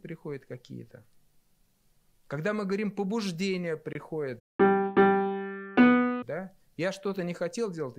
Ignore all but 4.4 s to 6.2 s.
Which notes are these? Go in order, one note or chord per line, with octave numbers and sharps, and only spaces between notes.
G3
G3
B3